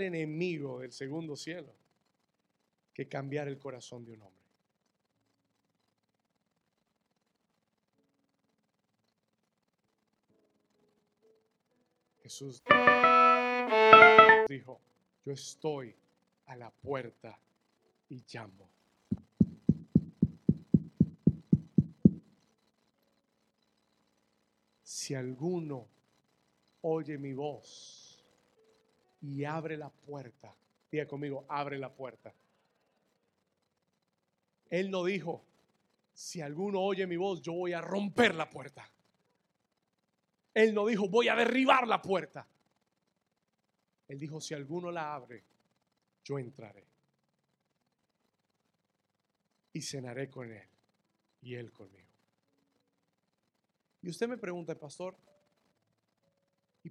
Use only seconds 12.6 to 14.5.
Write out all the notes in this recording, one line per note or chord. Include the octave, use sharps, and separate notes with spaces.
B3 D5
D5
E5
A3
E5
F5
E5
A5